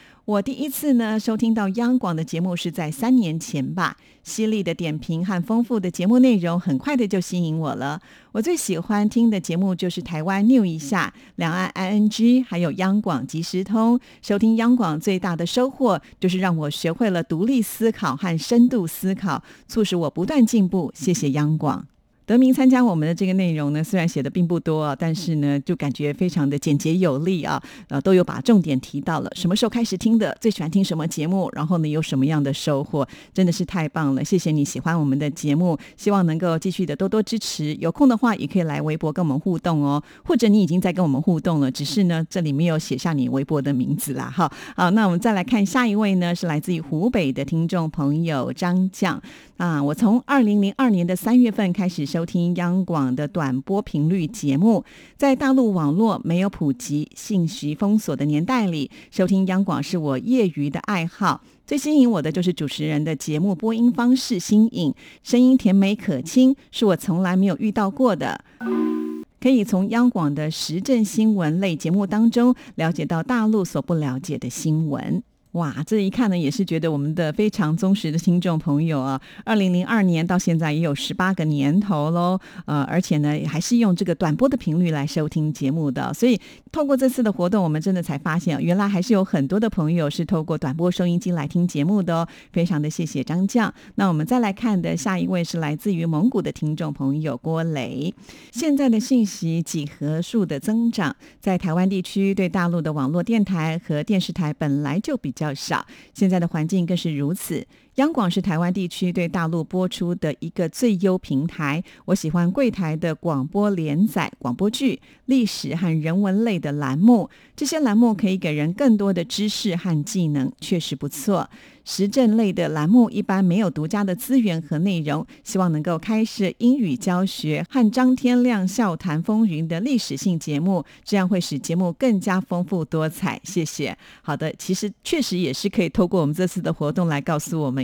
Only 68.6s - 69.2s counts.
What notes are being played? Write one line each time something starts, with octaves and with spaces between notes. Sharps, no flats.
A#3
F#4
D#4